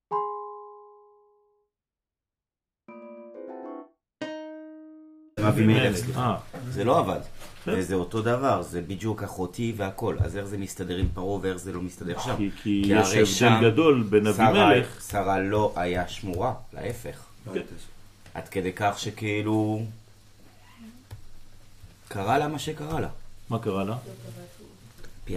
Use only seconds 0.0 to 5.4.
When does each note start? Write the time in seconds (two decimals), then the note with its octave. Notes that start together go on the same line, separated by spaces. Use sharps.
0.11 G#4 G#5 B5 C6
2.88 A3 A#3 F4 D5 B5 D7
3.02 D5
3.17 F4
3.34 C4 E4 F4 G#4 B4 C5
3.48 C4 F#4 E5 F#5 G5 A5
3.63 D4 E4 B4 E5 C#6
4.22 D#4